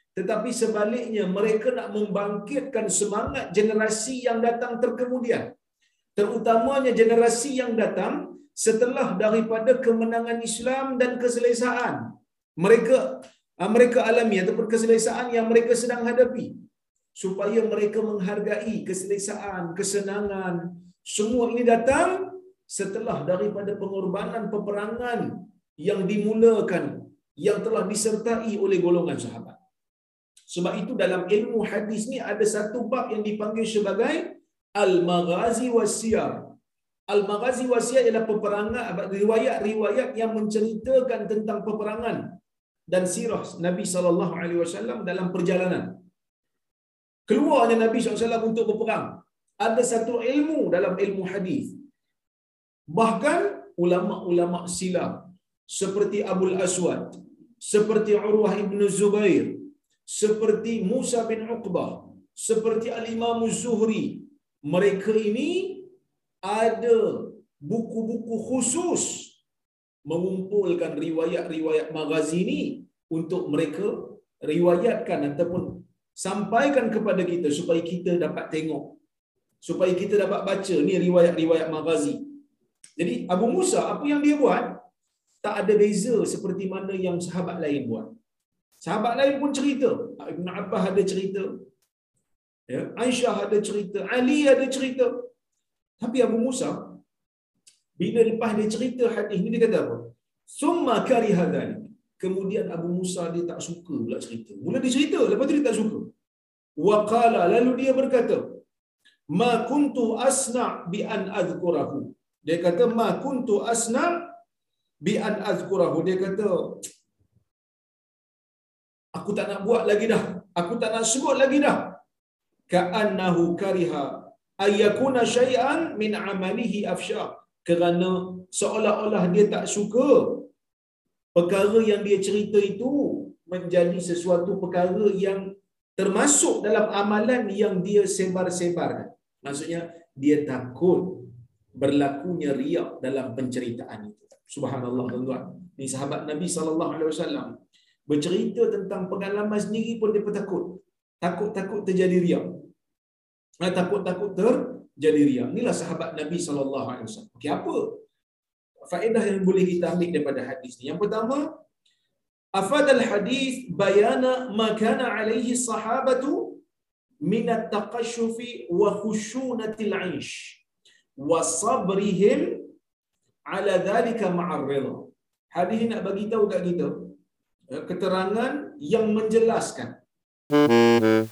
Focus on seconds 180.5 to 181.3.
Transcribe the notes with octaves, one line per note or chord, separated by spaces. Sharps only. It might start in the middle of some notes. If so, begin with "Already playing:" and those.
D3
A#2
A2